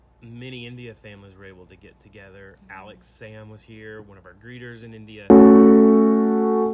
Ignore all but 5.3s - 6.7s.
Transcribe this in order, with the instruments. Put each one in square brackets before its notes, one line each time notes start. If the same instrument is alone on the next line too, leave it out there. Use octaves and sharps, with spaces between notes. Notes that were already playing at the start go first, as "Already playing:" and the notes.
Already playing: [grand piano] A3 C#4 F#4 A4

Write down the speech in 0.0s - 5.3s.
many India families were able to get together. Mm-hmm. Alex Sam was here, one of our greeters in India.